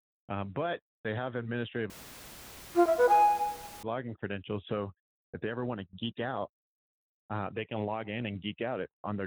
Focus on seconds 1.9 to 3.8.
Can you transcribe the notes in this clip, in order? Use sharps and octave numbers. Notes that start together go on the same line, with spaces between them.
F4
E5
B4
G#5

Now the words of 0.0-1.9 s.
Um, but they have administrative